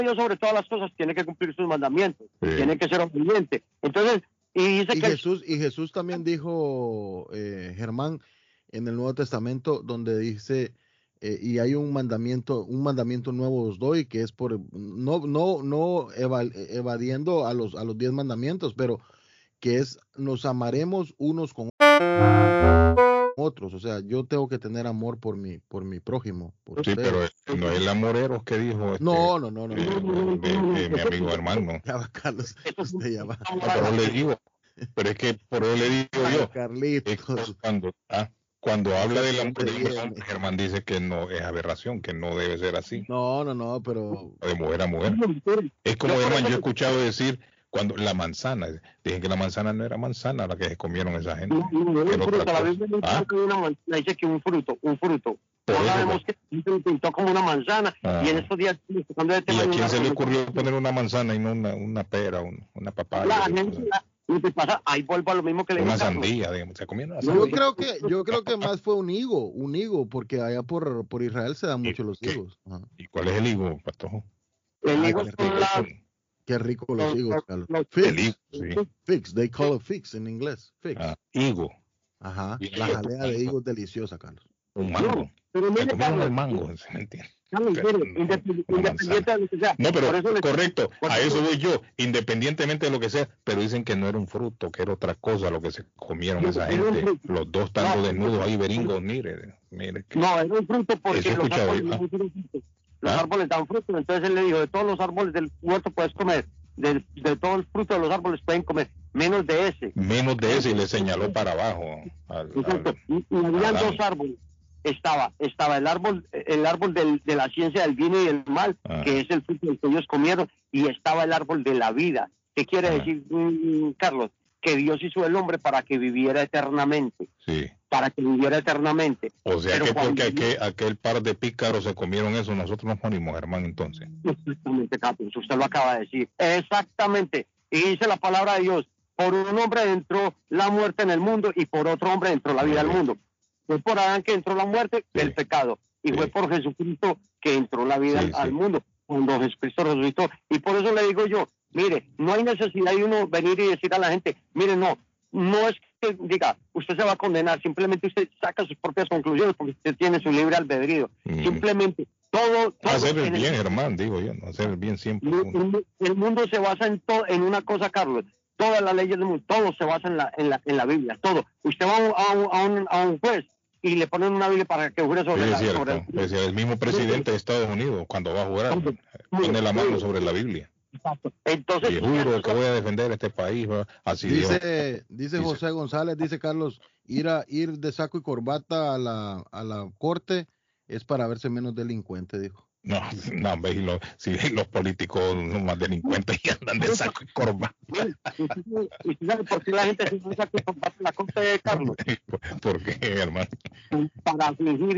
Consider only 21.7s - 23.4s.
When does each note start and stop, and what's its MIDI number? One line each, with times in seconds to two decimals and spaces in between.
21.81 21.98 62
22.00 22.72 53
22.17 22.46 44
22.61 22.92 40
22.97 23.21 59
22.97 23.27 71